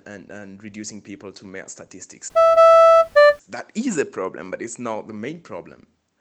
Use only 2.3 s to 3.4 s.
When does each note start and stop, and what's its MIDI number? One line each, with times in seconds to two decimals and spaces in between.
2.36 2.53 76
2.56 3.01 76
3.16 3.29 74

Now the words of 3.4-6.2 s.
That is a problem, but it's not the main problem.